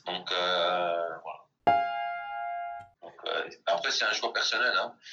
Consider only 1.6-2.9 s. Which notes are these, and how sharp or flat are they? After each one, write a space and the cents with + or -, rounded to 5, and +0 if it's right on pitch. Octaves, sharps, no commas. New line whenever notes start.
F5 -5 G#5 -35